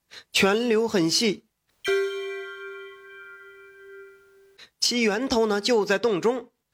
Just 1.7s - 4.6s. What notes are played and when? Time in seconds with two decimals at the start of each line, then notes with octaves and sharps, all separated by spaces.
1.85 G4 F6 G6 B6 D7 G7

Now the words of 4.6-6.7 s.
其源头呢就在洞中，